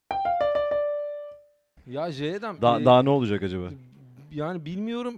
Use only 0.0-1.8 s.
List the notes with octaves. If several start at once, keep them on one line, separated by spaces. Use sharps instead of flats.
G5
F5
D5
D5
D5